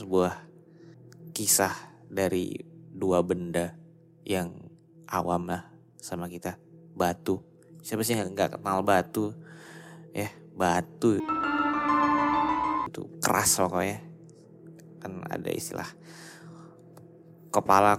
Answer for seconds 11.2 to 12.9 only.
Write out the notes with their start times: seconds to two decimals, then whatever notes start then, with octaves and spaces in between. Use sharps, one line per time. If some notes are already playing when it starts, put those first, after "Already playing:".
Already playing: D#4
11.29 E6
11.43 D4 F6
11.58 E6
11.73 D6
11.88 C6
12.03 C6
12.18 B5
12.33 D#4 A5
12.49 B5
12.64 C6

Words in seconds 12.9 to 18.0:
itu keras pokoknya. Kan ada istilah kepala